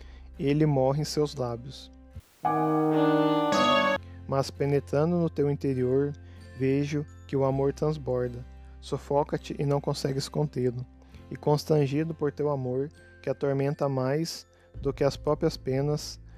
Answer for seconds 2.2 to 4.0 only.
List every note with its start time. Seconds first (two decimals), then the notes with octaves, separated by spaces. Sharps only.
2.45 D#3 F#5 G#5 D6
2.93 D4
3.52 G1 B3 C#5 D#6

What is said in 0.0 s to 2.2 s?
Ele morre em seus lábios.